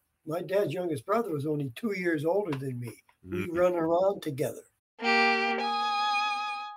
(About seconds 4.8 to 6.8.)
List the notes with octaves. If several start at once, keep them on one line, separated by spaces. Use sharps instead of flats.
A#3 G4
G#5 D#6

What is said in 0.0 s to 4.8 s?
my dad's youngest brother was only two years older than me. We Mhm. run around together,